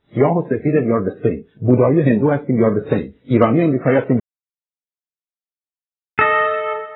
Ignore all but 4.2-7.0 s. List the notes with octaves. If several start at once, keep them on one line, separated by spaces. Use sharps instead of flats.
A4 D#5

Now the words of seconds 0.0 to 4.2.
سیاه و سفید یار سین بودایی و هندو هستیم یار سین ایرانی و امریکایی هستیم